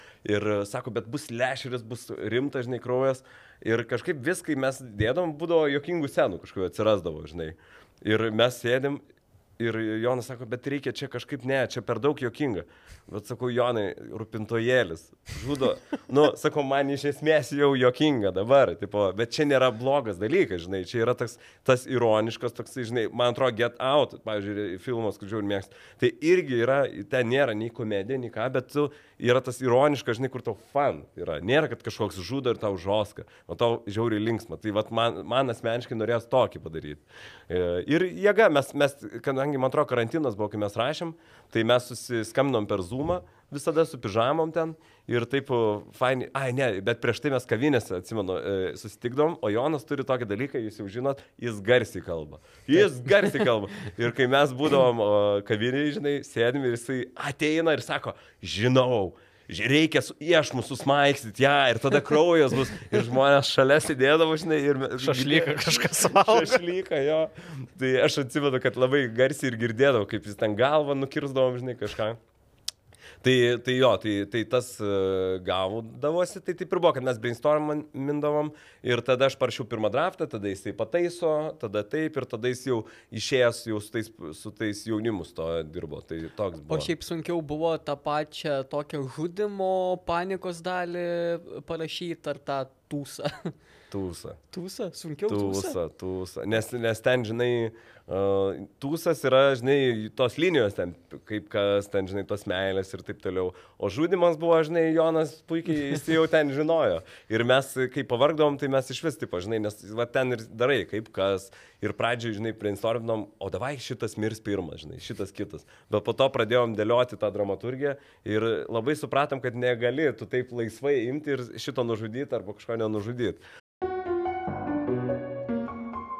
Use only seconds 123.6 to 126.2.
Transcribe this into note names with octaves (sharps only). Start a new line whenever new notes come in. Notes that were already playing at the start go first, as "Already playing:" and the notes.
F#4
F4
F#5
G1
D4
B2
C#5
A#3
C#6
C6